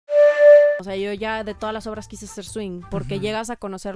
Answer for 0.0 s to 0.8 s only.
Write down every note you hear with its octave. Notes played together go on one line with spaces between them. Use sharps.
D5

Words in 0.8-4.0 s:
O sea, yo ya de todas las obras quise ser swing porque llegas a conocer